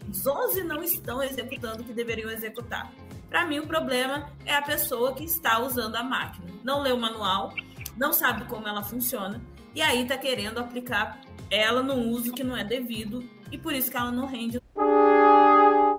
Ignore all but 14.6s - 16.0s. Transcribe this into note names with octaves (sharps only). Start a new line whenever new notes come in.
D4 G4 G#4